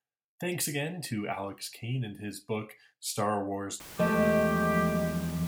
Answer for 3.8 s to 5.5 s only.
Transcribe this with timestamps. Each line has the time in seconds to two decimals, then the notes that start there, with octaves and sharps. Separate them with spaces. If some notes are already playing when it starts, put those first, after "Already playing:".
3.99 E2 F3 G#3 A3 G4 D#5